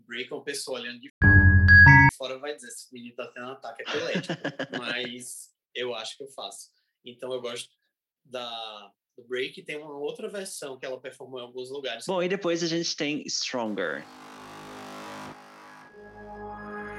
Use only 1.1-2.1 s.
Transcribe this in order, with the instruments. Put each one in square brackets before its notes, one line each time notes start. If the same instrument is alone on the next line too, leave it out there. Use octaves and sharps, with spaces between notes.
[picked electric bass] F1 G2 [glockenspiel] G#6
[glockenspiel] G#6
[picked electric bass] C#3 [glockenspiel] A#5 B6 C#7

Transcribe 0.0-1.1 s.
break, uma pessoa olhando de